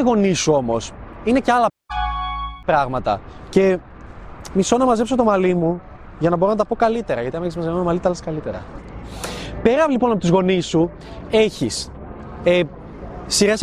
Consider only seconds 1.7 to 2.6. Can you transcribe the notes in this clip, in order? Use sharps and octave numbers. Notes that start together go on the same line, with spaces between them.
A1 F#5 G#5 C#6 D6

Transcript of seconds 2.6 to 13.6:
πράγματα. Και μισό να μαζέψω το μαλλί μου για να μπορώ να τα πω καλύτερα. Γιατί αν έχεις μαζεμένο μαλλί, τα λες καλύτερα. Πέρα λοιπόν από τους γονείς σου, έχεις ε, σειρές